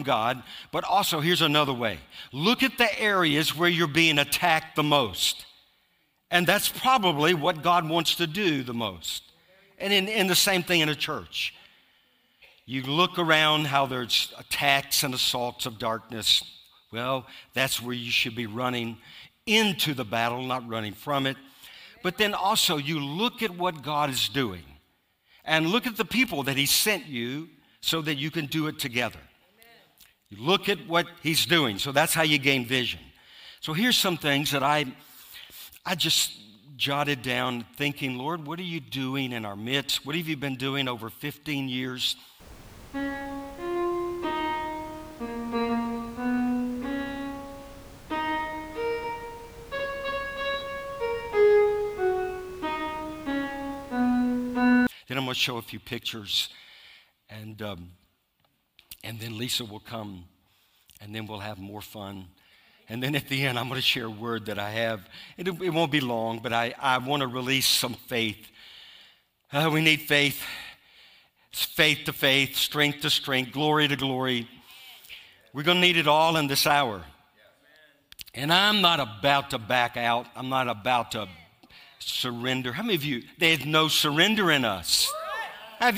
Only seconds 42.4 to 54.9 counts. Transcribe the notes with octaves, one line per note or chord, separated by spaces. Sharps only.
C#4
F4
D#4
A#3
A#3
B3
C#4
D#4
A#4
C#5
C#5
C#5
A#4
G#4
F#4
D#4
C#4
B3
B3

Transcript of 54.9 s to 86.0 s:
Then I'm going to show a few pictures. And, um, and then Lisa will come, and then we'll have more fun. And then at the end, I'm going to share a word that I have. It, it won't be long, but I, I want to release some faith. Uh, we need faith. It's faith to faith, strength to strength, glory to glory. We're going to need it all in this hour. And I'm not about to back out. I'm not about to surrender. How many of you, there's no surrender in us? Have